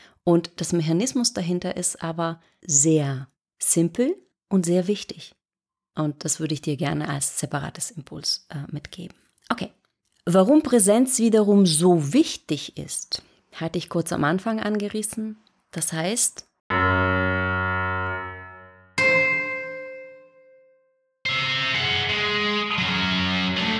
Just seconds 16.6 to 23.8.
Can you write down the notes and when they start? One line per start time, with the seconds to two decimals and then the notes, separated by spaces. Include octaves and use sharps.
16.70 F#2
18.98 C5
21.26 C5 E5
21.75 G#4 F#5
22.09 G#3
22.78 F#3 C#4
23.57 D3 A3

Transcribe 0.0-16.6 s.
Und das Mechanismus dahinter ist aber sehr simpel und sehr wichtig. Und das würde ich dir gerne als separates Impuls äh, mitgeben. Okay. Warum Präsenz wiederum so wichtig ist, hatte ich kurz am Anfang angerissen. Das heißt,